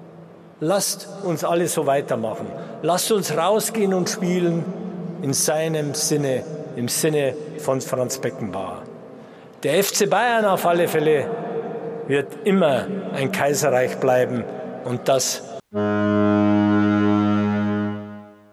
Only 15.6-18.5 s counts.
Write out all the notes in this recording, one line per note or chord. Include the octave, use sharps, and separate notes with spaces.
G#2 G#3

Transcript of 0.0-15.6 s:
Lasst uns alle so weitermachen. Lasst uns rausgehen und spielen in seinem Sinne, im Sinne von Franz Beckenbauer. Der FC Bayern auf alle Fälle wird immer ein Kaiserreich bleiben und das